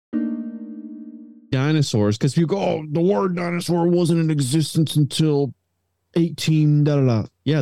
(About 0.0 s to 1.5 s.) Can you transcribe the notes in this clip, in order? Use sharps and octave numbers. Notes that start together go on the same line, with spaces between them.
A3 A#3 D4 D#4